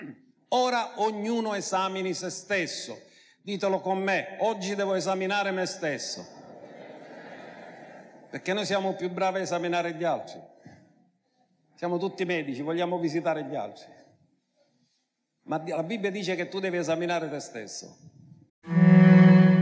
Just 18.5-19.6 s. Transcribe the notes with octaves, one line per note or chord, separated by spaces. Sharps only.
E3 F#3